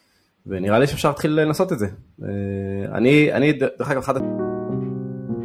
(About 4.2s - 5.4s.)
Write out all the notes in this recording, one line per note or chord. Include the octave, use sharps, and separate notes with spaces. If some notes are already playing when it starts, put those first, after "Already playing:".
Already playing: A#2 G3 D#4
F#4
C3 G3
A#2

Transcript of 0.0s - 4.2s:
ונראה לי שאפשר להתחיל לנסות את זה. אני, אני דרך אגב,